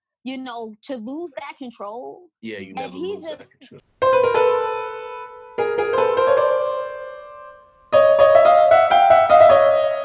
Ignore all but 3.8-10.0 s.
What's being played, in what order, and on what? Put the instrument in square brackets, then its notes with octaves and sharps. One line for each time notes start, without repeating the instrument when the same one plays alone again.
[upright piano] C5
B4
A#4
A4 B4
G#4 A#4
G#4 A#4
C5
A4 B4
A#4 C5
C#5
C5 D5
C#5 D#5
C#5 D#5
E5
D#5 F5
E5 F#5
F5 G5
E5 F#5
D#5 F5
E5
C#5 D#5